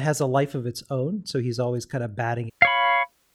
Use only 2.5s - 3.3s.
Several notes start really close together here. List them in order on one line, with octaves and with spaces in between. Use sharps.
F5 C#5 B5